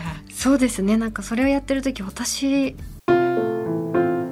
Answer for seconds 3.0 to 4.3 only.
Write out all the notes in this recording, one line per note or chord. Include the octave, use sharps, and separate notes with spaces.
C3 F4
A3
E3
C4 F4